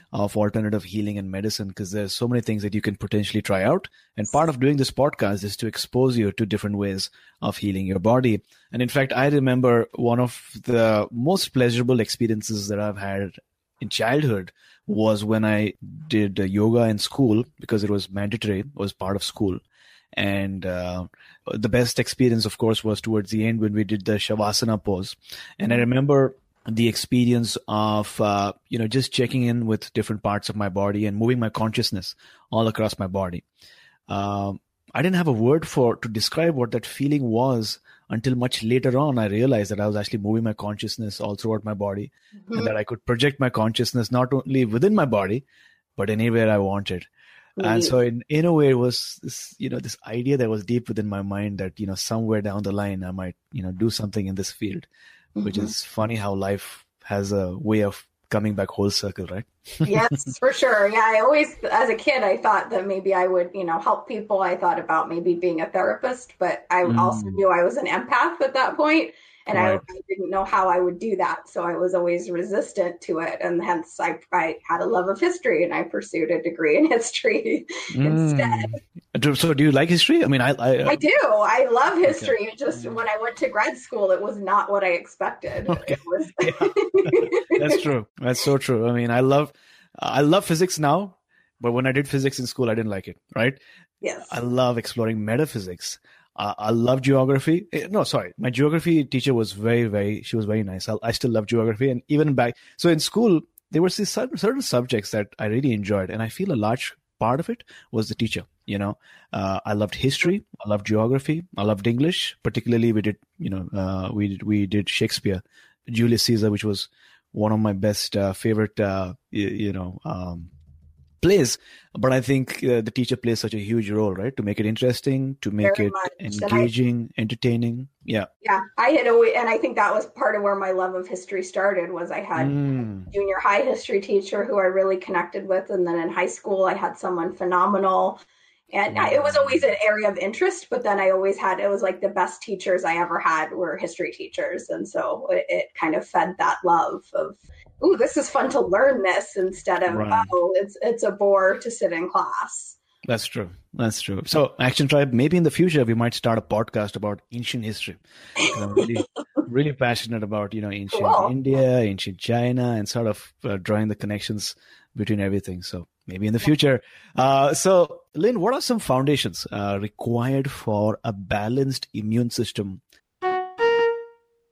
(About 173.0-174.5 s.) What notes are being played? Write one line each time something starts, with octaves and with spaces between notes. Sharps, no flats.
F#4
A#4